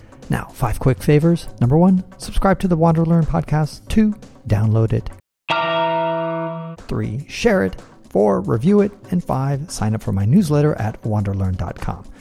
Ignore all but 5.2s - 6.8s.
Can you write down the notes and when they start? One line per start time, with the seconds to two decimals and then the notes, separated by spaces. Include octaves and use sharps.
5.50 E3 E5 A#5 D6 F6